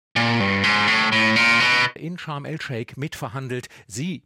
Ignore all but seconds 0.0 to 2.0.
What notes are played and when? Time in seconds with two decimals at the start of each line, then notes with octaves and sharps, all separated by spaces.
0.16 A#2
0.40 G2
0.64 G#2
0.88 A2
1.12 A2
1.36 A#2
1.60 B2